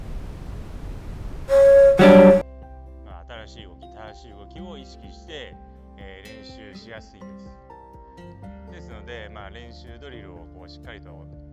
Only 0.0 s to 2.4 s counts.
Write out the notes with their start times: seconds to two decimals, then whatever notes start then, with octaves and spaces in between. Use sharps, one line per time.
1.50 C#5
1.99 F#3 G3 D4 C#5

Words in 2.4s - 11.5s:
新しい動き正しい動きを意識して、えー、練習しやすいです。ですので、まあ、練習ドリルをこうしっかりと